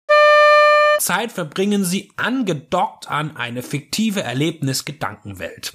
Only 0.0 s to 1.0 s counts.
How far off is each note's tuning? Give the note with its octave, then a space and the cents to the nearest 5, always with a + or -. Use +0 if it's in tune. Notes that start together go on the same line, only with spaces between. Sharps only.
D5 +30